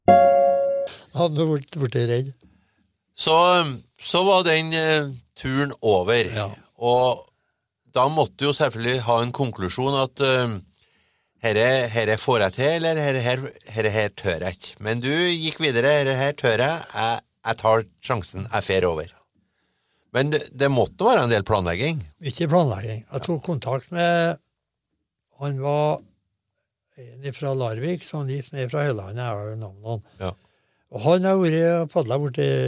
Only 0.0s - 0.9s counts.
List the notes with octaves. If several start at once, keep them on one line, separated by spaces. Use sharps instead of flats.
C#5 F5